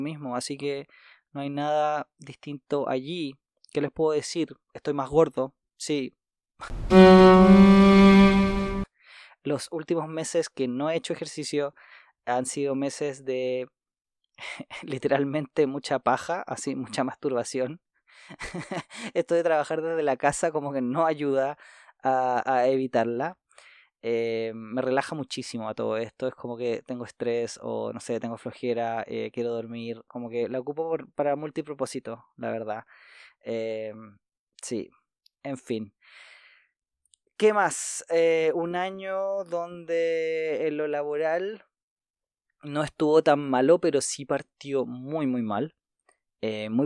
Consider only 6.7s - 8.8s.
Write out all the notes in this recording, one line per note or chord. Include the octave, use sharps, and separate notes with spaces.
F#3
G3